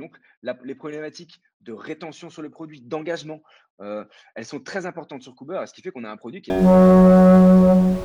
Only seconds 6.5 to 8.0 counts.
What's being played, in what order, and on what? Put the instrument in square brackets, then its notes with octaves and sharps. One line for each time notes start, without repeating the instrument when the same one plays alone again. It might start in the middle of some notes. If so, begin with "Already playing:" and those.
Already playing: [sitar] F#2
[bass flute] F#3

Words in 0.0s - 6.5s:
Donc les problématiques de rétention sur le produit, d'engagement, heu, elles sont très importantes sur Cooper, ce qui fait qu'on a un produit qui